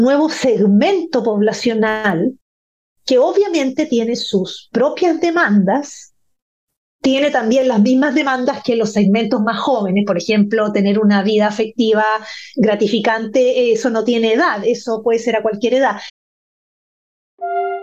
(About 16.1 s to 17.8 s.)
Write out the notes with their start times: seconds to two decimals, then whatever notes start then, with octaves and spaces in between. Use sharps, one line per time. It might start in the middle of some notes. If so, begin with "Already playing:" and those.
17.41 G4 F5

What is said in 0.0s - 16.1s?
nuevo segmento poblacional que obviamente tiene sus propias demandas tiene también las mismas demandas que los segmentos más jóvenes, por ejemplo, tener una vida afectiva gratificante, eso no tiene edad, eso puede ser a cualquier edad,